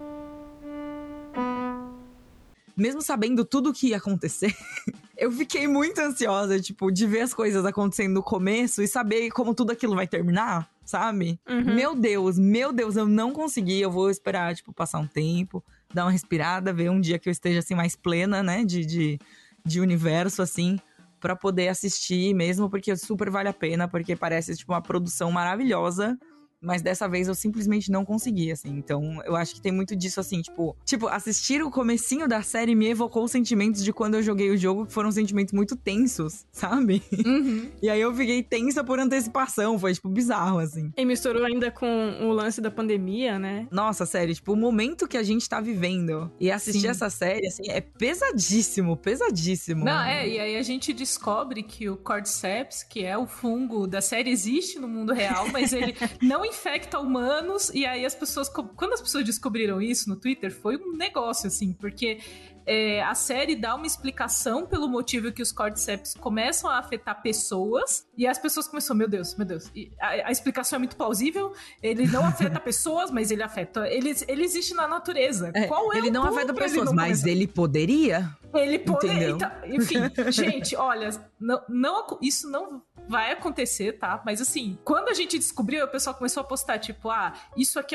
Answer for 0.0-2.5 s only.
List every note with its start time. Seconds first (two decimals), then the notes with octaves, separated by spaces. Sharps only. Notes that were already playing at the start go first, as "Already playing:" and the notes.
Already playing: D4
0.63 D4
1.35 B3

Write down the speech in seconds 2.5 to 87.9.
mesmo sabendo tudo o que ia acontecer, eu fiquei muito ansiosa, tipo, de ver as coisas acontecendo no começo e saber como tudo aquilo vai terminar, sabe? Uhum. Meu Deus, meu Deus, eu não consegui. Eu vou esperar, tipo, passar um tempo, dar uma respirada, ver um dia que eu esteja assim mais plena, né? De, de, de universo, assim para poder assistir mesmo, porque super vale a pena, porque parece tipo uma produção maravilhosa mas dessa vez eu simplesmente não consegui, assim. Então, eu acho que tem muito disso, assim, tipo... Tipo, assistir o comecinho da série me evocou sentimentos de quando eu joguei o jogo, que foram sentimentos muito tensos, sabe? Uhum. e aí eu fiquei tensa por antecipação, foi, tipo, bizarro, assim. E misturou ainda com o lance da pandemia, né? Nossa, sério, tipo, o momento que a gente tá vivendo e assistir Sim. essa série, assim, é pesadíssimo, pesadíssimo. Não, é, e aí a gente descobre que o Cordyceps, que é o fungo da série, existe no mundo real, mas ele não infecta humanos, e aí as pessoas. Quando as pessoas descobriram isso no Twitter, foi um negócio, assim, porque é, a série dá uma explicação pelo motivo que os cordyceps começam a afetar pessoas, e as pessoas começam, meu Deus, meu Deus. A, a, explicação é muito plausível, ele não afeta pessoas, mas ele afeta. Ele, ele existe na natureza. É, Qual é ele não afeta pessoas, ele mas ele poderia. Ele poderia. Então, enfim, gente, olha, não, não, isso não vai acontecer, tá? Mas assim, quando a gente descobriu, o pessoal começou a postar, tipo, ah, isso aqui